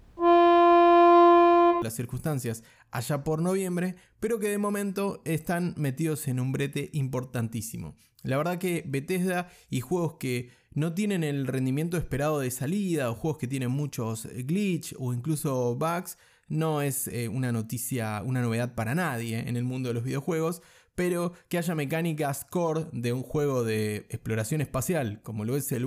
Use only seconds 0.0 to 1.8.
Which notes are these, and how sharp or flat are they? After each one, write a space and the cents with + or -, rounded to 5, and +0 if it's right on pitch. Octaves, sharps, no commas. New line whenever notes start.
F4 -20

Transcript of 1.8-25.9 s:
las circunstancias, allá por noviembre, pero que de momento están metidos en un brete importantísimo. La verdad que Bethesda y juegos que no tienen el rendimiento esperado de salida o juegos que tienen muchos glitch o incluso bugs, no es eh, una noticia, una novedad para nadie en el mundo de los videojuegos, pero que haya mecánicas core de un juego de exploración espacial, como lo es el